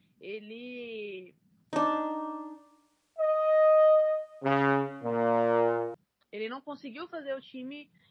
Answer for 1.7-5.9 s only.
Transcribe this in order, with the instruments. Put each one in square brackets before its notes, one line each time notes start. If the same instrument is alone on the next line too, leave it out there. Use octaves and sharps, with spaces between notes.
[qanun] D4 D#4
[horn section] D#5
C#3
A#2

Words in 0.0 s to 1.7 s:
Ele,